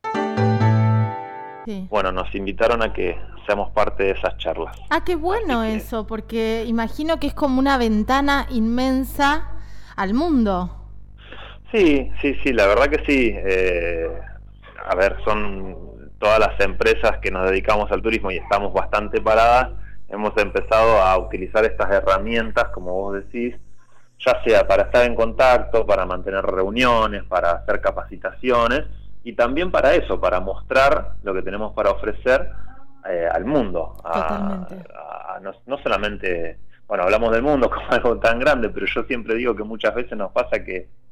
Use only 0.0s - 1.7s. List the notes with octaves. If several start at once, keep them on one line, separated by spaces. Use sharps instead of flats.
A4
A3 D4 G4
A2 G4 B4
A2 E4 A4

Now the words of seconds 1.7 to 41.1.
bueno, nos invitaron a que seamos parte de esas charlas. Ah, qué bueno eso, porque imagino que es como una ventana inmensa al mundo. Sí, sí, sí, la verdad que sí. Eh, a ver, son todas las empresas que nos dedicamos al turismo y estamos bastante paradas, hemos empezado a utilizar estas herramientas, como vos decís, ya sea para estar en contacto, para mantener reuniones, para hacer capacitaciones y también para eso, para mostrar lo que tenemos para ofrecer eh, al mundo. no, solamente, bueno, hablamos del mundo como algo tan grande, pero yo siempre digo que muchas veces nos pasa que